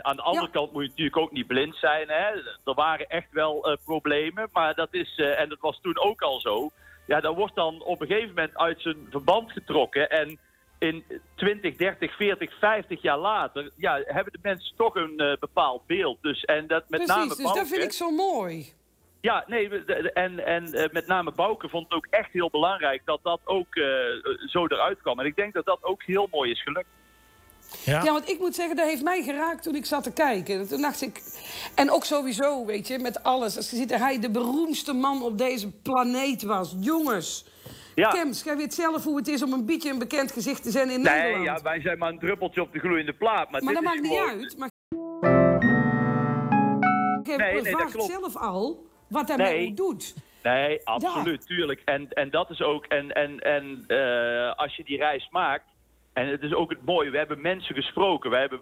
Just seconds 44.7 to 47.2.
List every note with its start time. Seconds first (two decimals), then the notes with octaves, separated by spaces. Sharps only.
44.92 E4
45.23 C2 C3 F3 D5 E5
45.62 B2 D3 G#3 A#3 B3 A#6
46.52 G#3 C#4 G#5
46.83 F#5 E6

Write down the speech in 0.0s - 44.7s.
Aan de andere Ja. kant moet je natuurlijk ook niet blind zijn. Hè? Er waren echt wel eh, problemen. Maar dat is, eh, en dat was toen ook al zo. Ja, dat wordt dan op een gegeven moment uit zijn verband getrokken. En in 20, 30, 40, 50 jaar later ja, hebben de mensen toch een eh, bepaald beeld. Dus, en dat met name Precies, dus dat vind ik zo mooi. ja, nee, en, en eh, met name Bouke vond het ook echt heel belangrijk dat dat ook eh, zo eruit kwam. En ik denk dat dat ook heel mooi is gelukt. Ja. Ja, want ik moet zeggen, dat heeft mij geraakt toen ik zat te kijken. Toen dacht ik... En ook sowieso, weet je, met alles. Als je ziet dat hij de beroemdste man op deze planeet was. Jongens. Ja. Kems, jij weet zelf hoe het is om een beetje een bekend gezicht te zijn in Nee, Nederland. ja, wij zijn maar een druppeltje op de gloeiende plaat. Maar, maar dat maakt niet uit. Maar